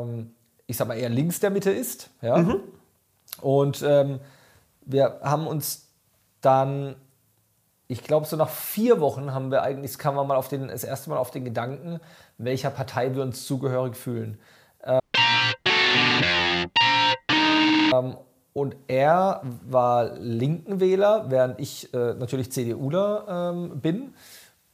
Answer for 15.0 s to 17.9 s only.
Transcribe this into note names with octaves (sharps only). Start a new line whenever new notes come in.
C5 A#5
F#3 A4
B2 D3
F2
C5 A#5
D3 D#4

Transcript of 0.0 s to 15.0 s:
ich sag mal, eher links der Mitte ist. Ja? Mhm. Und wir haben uns dann, ich glaube, so nach vier Wochen haben wir eigentlich, kamen wir mal auf den, das erste Mal auf den Gedanken, welcher Partei wir uns zugehörig fühlen.